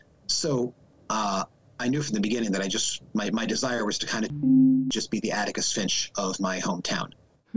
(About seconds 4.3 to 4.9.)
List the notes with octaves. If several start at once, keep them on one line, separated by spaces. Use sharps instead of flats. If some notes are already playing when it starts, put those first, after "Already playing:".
Already playing: D3
C4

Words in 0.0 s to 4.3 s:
So uh, I knew from the beginning that I just, my, my desire was to kind of